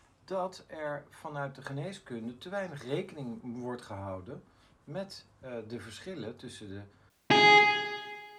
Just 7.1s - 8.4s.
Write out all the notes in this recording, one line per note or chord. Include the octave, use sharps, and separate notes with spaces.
G#4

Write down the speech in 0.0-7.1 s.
dat er vanuit de geneeskunde te weinig rekening wordt gehouden met eh, de verschillen tussen de,